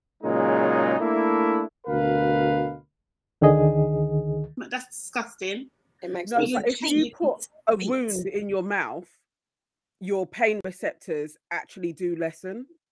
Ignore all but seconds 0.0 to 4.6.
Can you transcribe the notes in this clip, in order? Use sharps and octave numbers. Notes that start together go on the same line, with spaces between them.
A#2 C#3 F#3 G#3 D#4
A3 A#3 D4 E4
D2 B2 A#4 B4 F5
C#2 D3 D#3 G#4 D#5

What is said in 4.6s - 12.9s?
man? That's disgusting. it makes no, no you if you put a feet. wound in your mouth, your pain receptors actually do lessen.